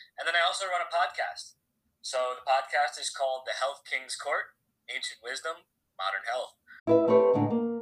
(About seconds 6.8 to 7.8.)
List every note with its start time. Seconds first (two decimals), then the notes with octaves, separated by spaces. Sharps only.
6.87 E4 B4 E5
7.08 A3 C4 G4 B4 C#5
7.33 A2 D3 G#3 D4 D#4
7.50 A#3